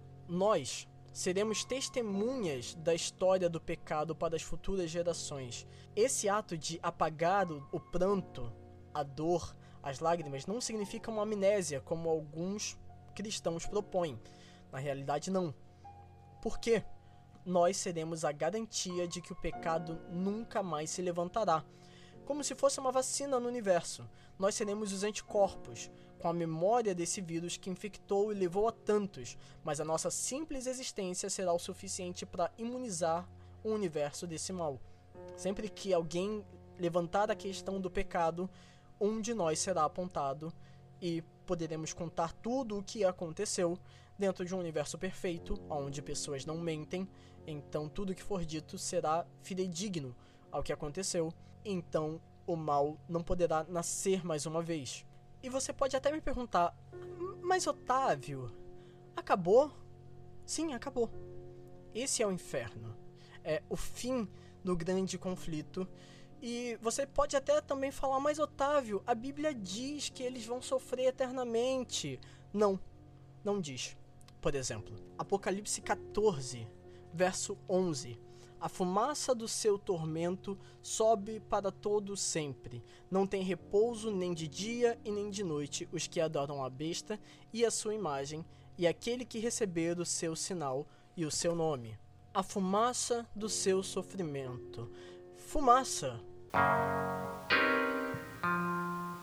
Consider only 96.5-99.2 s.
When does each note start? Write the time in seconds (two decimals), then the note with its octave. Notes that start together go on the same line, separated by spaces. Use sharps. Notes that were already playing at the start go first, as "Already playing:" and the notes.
96.54 F#2 C#3 A#3
97.50 C4 C#4 D#4 G4 A#4 B4
98.43 F3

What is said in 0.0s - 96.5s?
Nós seremos testemunhas da história do pecado para as futuras gerações. Esse ato de apagar o, pranto, a dor, as lágrimas não significa uma amnésia, como alguns cristãos propõem. Na realidade, não. Por quê? Nós seremos a garantia de que o pecado nunca mais se levantará. Como se fosse uma vacina no universo, nós seremos os anticorpos, com a memória desse vírus que infectou e levou a tantos, mas a nossa simples existência será o suficiente para imunizar o universo desse mal. Sempre que alguém levantar a questão do pecado, um de nós será apontado e poderemos contar tudo o que aconteceu dentro de um universo perfeito, onde pessoas não mentem, então tudo que for dito será fidedigno ao que aconteceu, então o mal não poderá nascer mais uma vez. E você pode até me perguntar, mas Otávio, acabou? Sim, acabou. Esse é o inferno. É o fim do grande conflito. E você pode até também falar, mas Otávio, a Bíblia diz que eles vão sofrer eternamente. Não, não diz. Por exemplo. Apocalipse 14, verso 11. A fumaça do seu tormento sobe para todo sempre. Não tem repouso nem de dia e nem de noite os que adoram a besta e a sua imagem, e aquele que receber o seu sinal e o seu nome. A fumaça do seu sofrimento. Fumaça